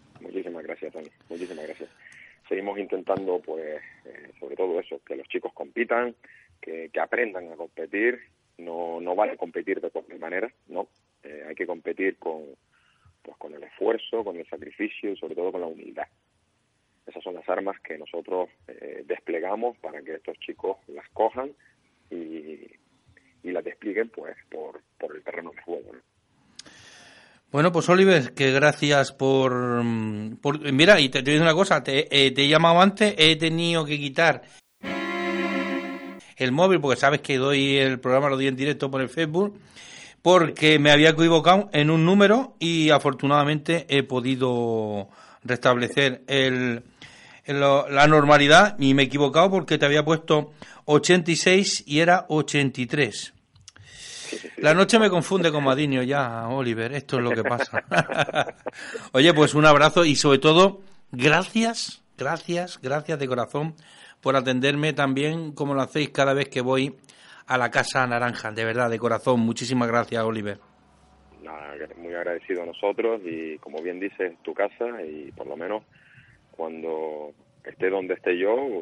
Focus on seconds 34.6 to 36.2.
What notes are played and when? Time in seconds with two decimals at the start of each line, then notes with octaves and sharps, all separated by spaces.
34.83 G3 C#4 E4 F4